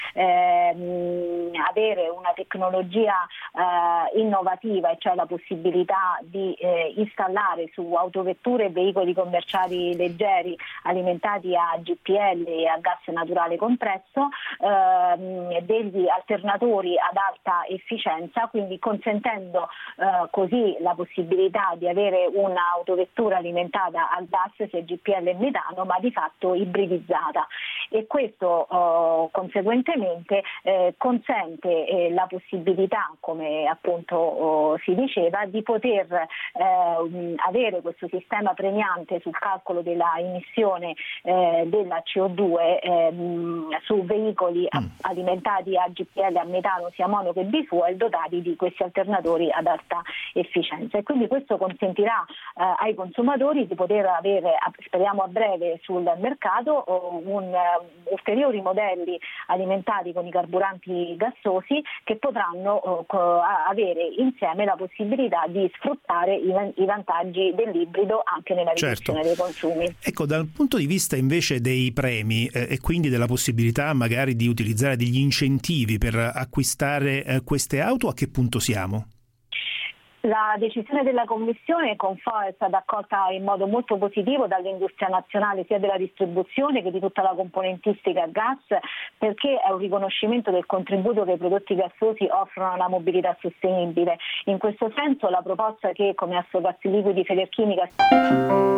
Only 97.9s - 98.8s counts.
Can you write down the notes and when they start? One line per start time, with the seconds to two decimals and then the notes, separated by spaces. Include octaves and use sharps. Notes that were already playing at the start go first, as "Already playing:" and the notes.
97.99 G5
98.11 C4 F5
98.30 C3
98.49 G3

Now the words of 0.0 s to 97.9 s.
eh, avere una tecnologia eh, innovativa e cioè la possibilità di eh, installare su autovetture e veicoli commerciali leggeri alimentati a GPL e a gas naturale compresso ehm, degli alternatori motori ad alta efficienza, quindi consentendo eh, così la possibilità di avere un'autovettura alimentata al gas sia GPL e metano, ma di fatto ibridizzata. E questo eh, conseguentemente eh, consente eh, la possibilità, come appunto oh, si diceva, di poter eh, avere questo sistema premiante sul calcolo della emissione eh, della CO2 ehm, su veicoli mm. alimentati a GPL a metano metano sia mono che bifuel dotati di questi alternatori ad alta efficienza e quindi questo consentirà eh, ai consumatori di poter avere, speriamo a breve sul mercato, un, uh, ulteriori modelli alimentati con i carburanti gassosi che potranno uh, avere insieme la possibilità di sfruttare i, i vantaggi dell'ibrido anche nella riduzione certo. dei consumi. Ecco, dal punto di vista invece dei premi eh, e quindi della possibilità magari di utilizzare degli incentivi per acquistare eh, queste auto, a che punto siamo? La decisione della Commissione è stata accolta in modo molto positivo dall'industria nazionale sia della distribuzione che di tutta la componentistica a gas perché è un riconoscimento del contributo che i prodotti gassosi offrono alla mobilità sostenibile. In questo senso la proposta che come Assogassi Liquidi Federchimica